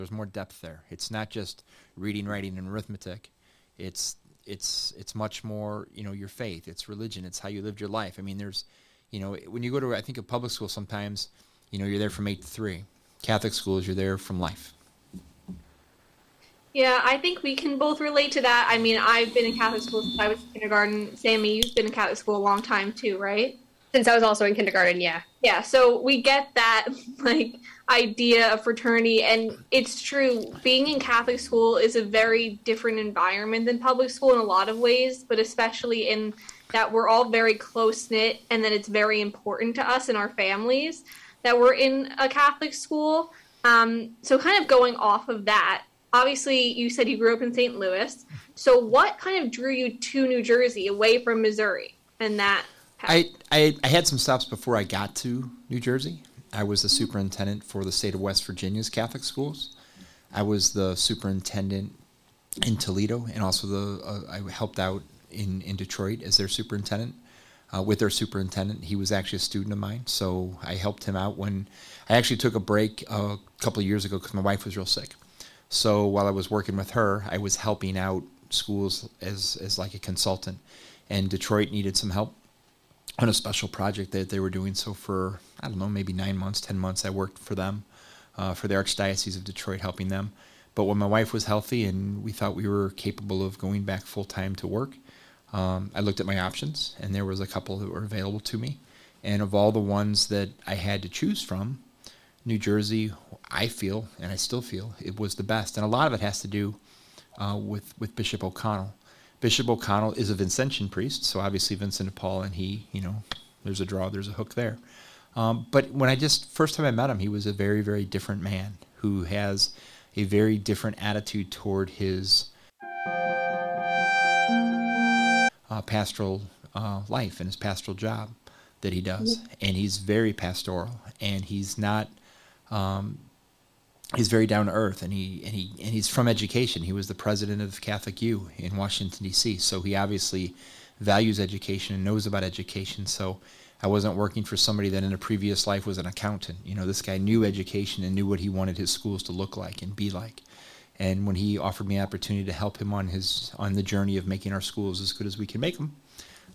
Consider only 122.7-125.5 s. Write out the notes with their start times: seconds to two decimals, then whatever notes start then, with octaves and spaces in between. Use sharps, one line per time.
122.82 F4 G5
123.06 F3
123.29 F3
123.53 F3
123.76 F3 G5
124.00 F3
124.24 F4
124.48 A#3
124.71 F4 G5
124.95 A#3
125.18 F3